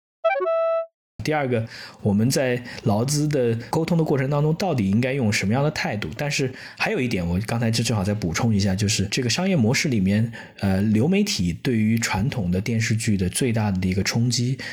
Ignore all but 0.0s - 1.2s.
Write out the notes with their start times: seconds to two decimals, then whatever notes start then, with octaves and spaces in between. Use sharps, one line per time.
0.25 E5
0.30 G5
0.35 C#5
0.40 F#4
0.45 E5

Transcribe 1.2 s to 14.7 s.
第二个，我们在劳资的沟通的过程当中，到底应该用什么样的态度？但是还有一点，我刚才就正好再补充一下，就是这个商业模式里面，呃，流媒体对于传统的电视剧的最大的一个冲击，